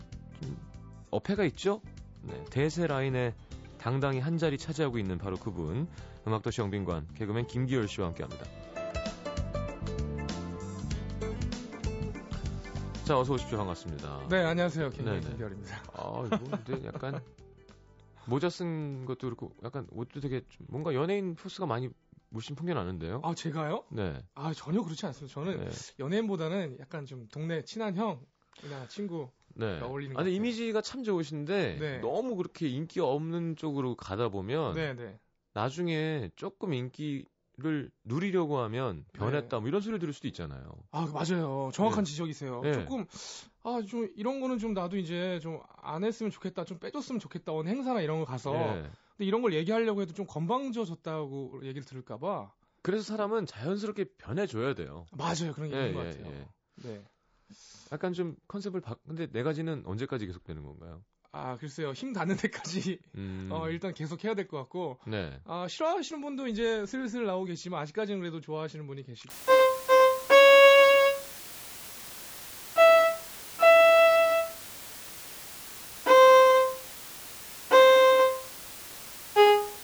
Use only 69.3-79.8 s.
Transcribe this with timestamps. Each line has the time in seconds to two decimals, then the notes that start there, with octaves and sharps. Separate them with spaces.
69.48 C5
69.89 C5
70.30 C#5
72.77 E5
73.60 E5
76.07 C5
77.71 C5
79.36 G#4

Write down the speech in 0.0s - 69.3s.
좀 어폐가 있죠? 네, 대세 라인에 당당히 한 자리 차지하고 있는 바로 그분, 음악도시 영빈관, 개그맨 김기열 씨와 함께 합니다. 자, 어서 오십시오. 반갑습니다. 네, 안녕하세요. 김기열입니다. 아, 이거 근데 약간 모자 쓴 것도 그렇고 약간 옷도 되게 좀 뭔가 연예인 포스가 많이 물씬 풍겨나는데요. 아, 제가요? 네. 아, 전혀 그렇지 않습니다. 저는 네. 연예인보다는 약간 좀 동네 친한 형이나 친구 네. 어울리는 아니 이미지가 참 좋으신데 네. 너무 그렇게 인기 없는 쪽으로 가다 보면 네, 네. 나중에 조금 인기 를 누리려고 하면 변했다 네. 뭐 이런 소리 들을 수도 있잖아요. 아 맞아요. 정확한 네. 지적이세요. 네. 조금 아 좀 이런 거는 좀 나도 이제 좀 안 했으면 좋겠다, 좀 빼줬으면 좋겠다 어느 행사나 이런 거 가서 네. 근데 이런 걸 얘기하려고 해도 좀 건방져졌다고 얘기를 들을까봐. 그래서 사람은 자연스럽게 변해줘야 돼요. 맞아요, 그런 게 예, 있는 것 예, 같아요. 예. 네. 약간 좀 컨셉을 바 근데 네 가지는 언제까지 계속되는 건가요? 아, 글쎄요. 힘 닿는 데까지, 음. 어, 일단 계속 해야 될 것 같고. 네. 아, 싫어하시는 분도 이제 슬슬 나오고 계시지만, 아직까지는 그래도 좋아하시는 분이 계시고.